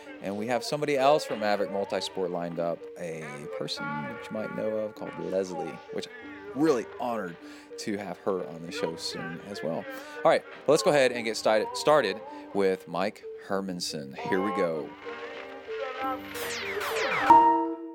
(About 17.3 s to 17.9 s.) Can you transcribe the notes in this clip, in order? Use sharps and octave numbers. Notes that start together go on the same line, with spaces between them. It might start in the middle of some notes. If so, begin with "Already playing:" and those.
Already playing: E4 A#4 A#5